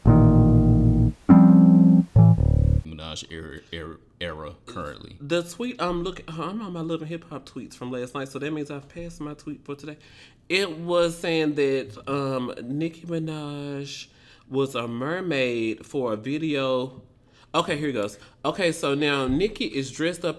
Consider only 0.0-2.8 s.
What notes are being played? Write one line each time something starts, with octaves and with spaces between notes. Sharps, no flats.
A1 A#2 D#3
F3 G3 C4 C#4
A2 E3
D1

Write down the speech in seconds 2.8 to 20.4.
Minaj era, era, era currently. The tweet I'm looking, I'm on my little hip hop tweets from last night, so that means I've passed my tweet for today. It was saying that um, Nicki Minaj was a mermaid for a video. Okay, here goes. Okay, so now Nicki is dressed up